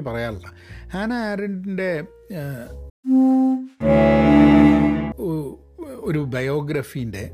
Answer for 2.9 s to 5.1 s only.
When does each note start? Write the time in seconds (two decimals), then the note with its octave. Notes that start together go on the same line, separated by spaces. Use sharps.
3.06 C4
3.83 D2 E3 C#5
4.25 D4